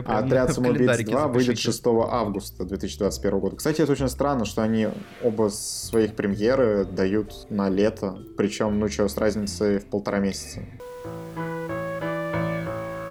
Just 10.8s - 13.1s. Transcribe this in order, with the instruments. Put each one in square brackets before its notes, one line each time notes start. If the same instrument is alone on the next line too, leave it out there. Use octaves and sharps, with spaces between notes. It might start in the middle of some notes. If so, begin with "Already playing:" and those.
Already playing: [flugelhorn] B4
[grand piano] A1
[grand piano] E3 [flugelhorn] B4
[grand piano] A1 [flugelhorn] C#5
[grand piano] E3 [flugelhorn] D5
[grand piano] A1
[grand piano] A1 [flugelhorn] C#5